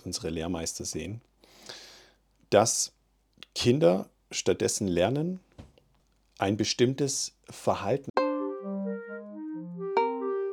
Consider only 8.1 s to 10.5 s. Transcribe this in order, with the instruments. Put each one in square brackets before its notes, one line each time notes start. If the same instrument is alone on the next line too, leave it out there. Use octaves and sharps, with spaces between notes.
[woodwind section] D4 [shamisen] C5
[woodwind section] G4
G3
A#4
G#3
D#4
F3
G4
[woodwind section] C4 [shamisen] A#4
[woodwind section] G4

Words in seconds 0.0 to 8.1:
unsere Lehrmeister sehen, dass Kinder stattdessen lernen, ein bestimmtes Verhalten